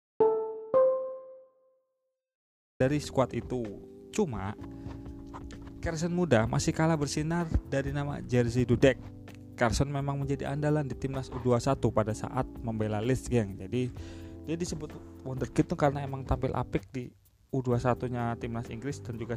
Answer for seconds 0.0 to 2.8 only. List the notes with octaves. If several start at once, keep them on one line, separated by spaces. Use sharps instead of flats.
A4
C5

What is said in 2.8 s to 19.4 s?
dari skuad itu. Cuma Carson muda masih kalah bersinar dari nama Jersey Dudek Carson memang menjadi andalan di timnas U21 pada saat membela Leeds geng. Jadi dia disebut wonderkid itu karena emang tampil apik di U21-nya timnas Inggris dan juga